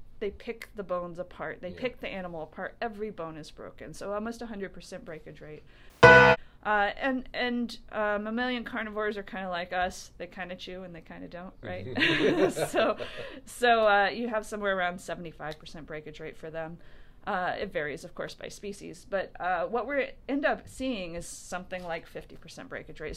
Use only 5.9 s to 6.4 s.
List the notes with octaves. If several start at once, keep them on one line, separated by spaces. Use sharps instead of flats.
C2 B4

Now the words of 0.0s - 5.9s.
they pick the bones apart. They yeah. pick the animal apart. Every bone is broken, so almost 100% breakage rate.